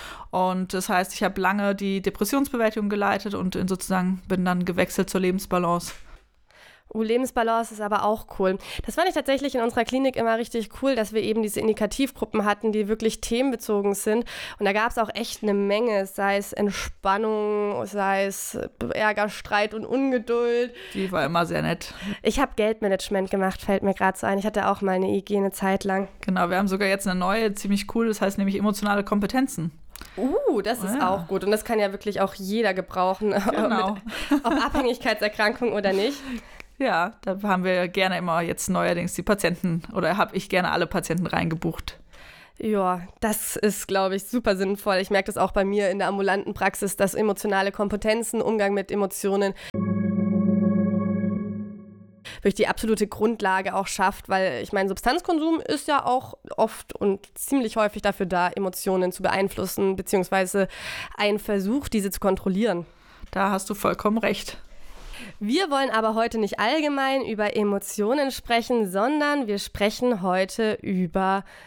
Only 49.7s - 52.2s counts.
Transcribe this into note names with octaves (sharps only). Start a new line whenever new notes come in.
G#2 F3 F#3 G#3 C#5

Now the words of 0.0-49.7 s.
Und das heißt, ich habe lange die Depressionsbewältigung geleitet und sozusagen bin dann gewechselt zur Lebensbalance. Uh, Lebensbalance ist aber auch cool. Das fand ich tatsächlich in unserer Klinik immer richtig cool, dass wir eben diese Indikativgruppen hatten, die wirklich themenbezogen sind. Und da gab es auch echt eine Menge, sei es Entspannung, sei es Ärger, Streit und Ungeduld. Die war immer sehr nett. Ich habe Geldmanagement gemacht, fällt mir gerade so ein. Ich hatte auch mal eine IG eine Zeit lang. Genau, wir haben sogar jetzt eine neue, ziemlich cool, das heißt nämlich emotionale Kompetenzen. Uh, das ist ja. auch gut. Und das kann ja wirklich auch jeder gebrauchen, genau. ob, ob Abhängigkeitserkrankung oder nicht. Ja, da haben wir gerne immer jetzt neuerdings die Patienten oder habe ich gerne alle Patienten reingebucht. Ja, das ist, glaube ich, super sinnvoll. Ich merke das auch bei mir in der ambulanten Praxis, dass emotionale Kompetenzen, Umgang mit Emotionen